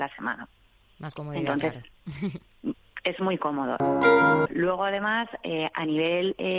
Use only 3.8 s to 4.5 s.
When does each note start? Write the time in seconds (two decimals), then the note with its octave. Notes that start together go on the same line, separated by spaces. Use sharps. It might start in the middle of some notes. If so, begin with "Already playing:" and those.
Already playing: C#2 C#3
4.01 A#4 F5 B5
4.21 D#3